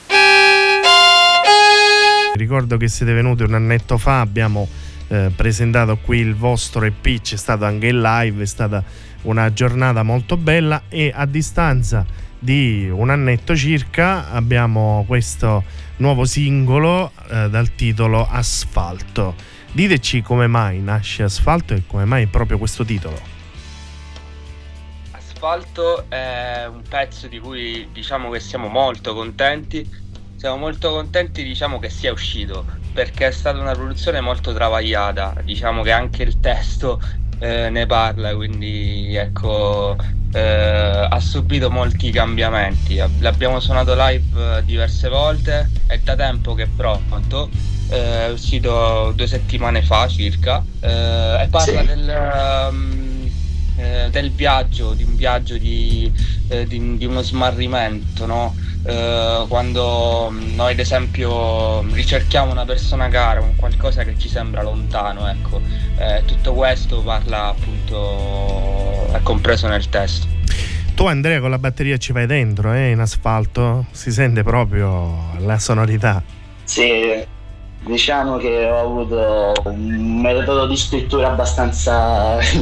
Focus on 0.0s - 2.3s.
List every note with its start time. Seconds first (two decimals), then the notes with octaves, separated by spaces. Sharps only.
0.10 G4 G#5
0.83 F5 C6
1.45 G#4 G#5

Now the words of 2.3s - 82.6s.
Ricordo che siete venuti un annetto fa, abbiamo eh, presentato qui il vostro EP, c'è stato anche il live, è stata una giornata molto bella e a distanza di un annetto circa abbiamo questo nuovo singolo eh, dal titolo Asfalto. Diteci come mai nasce Asfalto e come mai proprio questo titolo. Asfalto è un pezzo di cui diciamo che siamo molto contenti. Siamo molto contenti diciamo che sia uscito perché è stata una produzione molto travagliata. Diciamo che anche il testo eh, ne parla, quindi ecco eh, ha subito molti cambiamenti. L'abbiamo suonato live eh, diverse volte, è da tempo che è pronto. eh, È uscito due settimane fa circa eh, e parla Sì. del, ehm, eh, del viaggio, di un viaggio di, eh, di- di uno smarrimento, no? Eh, quando noi ad esempio ricerchiamo una persona cara, un qualcosa che ci sembra lontano, ecco, Eh, tutto questo parla appunto, è compreso nel testo. Tu Andrea con la batteria ci vai dentro, eh, in asfalto, si sente proprio la sonorità. Sì, diciamo che ho avuto un metodo di scrittura abbastanza